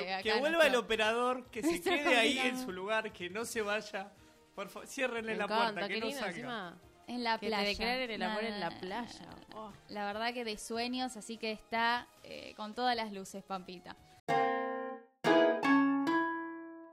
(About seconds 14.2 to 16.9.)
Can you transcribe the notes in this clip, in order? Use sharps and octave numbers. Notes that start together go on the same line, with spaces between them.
A#3 C4
A#3 B3 D#4 E4 G#4
C#4 A5
E4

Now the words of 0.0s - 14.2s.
que, acá que vuelva el operador, que se quede ahí en su lugar, que no se vaya. Por favor, ciérrenle Me la encanta, puerta, que no salga. encima. En la Que playa. te declaren el amor en la playa. Oh. La verdad que de sueños, así que está eh, con todas las luces, Pampita.